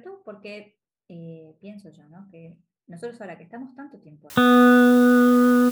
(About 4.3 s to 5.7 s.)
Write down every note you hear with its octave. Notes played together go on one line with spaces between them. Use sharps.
B3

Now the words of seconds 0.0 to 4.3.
todo porque eh, pienso yo, ¿no? Que nosotros ahora que estamos tanto tiempo